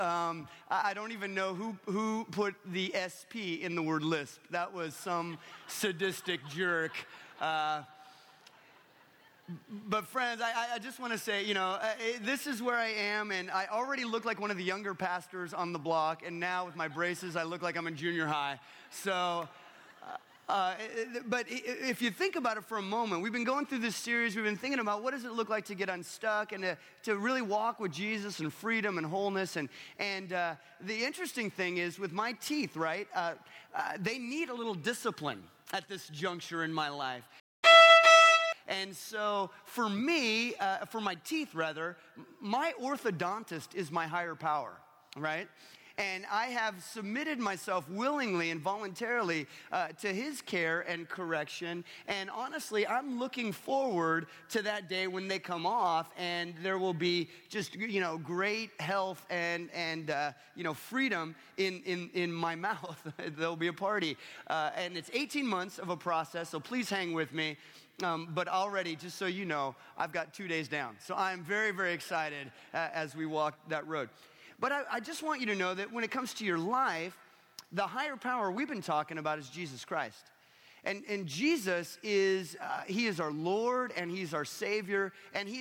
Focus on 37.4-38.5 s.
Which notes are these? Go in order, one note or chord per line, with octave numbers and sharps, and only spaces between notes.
E5
E5